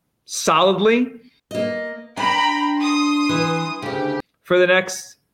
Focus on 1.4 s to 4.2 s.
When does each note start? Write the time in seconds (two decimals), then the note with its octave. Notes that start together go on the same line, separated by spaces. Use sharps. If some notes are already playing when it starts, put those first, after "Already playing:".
1.51 A#3 D#5
2.17 D4 G5 A#5 B5
2.78 C6 D#6
3.29 E3
3.82 D2 C#3 G4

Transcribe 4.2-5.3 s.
for the next